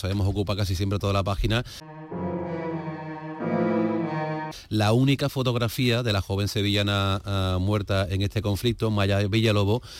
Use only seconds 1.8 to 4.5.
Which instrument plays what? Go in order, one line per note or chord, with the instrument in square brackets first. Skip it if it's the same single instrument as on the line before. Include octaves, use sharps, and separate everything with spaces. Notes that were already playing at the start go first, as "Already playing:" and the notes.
Already playing: [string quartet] D#3
[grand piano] F#2 C#3 F3 [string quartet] E3
[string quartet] E3
D#3
[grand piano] A2 F3 A#3 D#4 [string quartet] E3
[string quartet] D#3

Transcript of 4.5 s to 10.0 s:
la única fotografía de la joven sevillana uh, muerta en este conflicto, Maya Villalobo,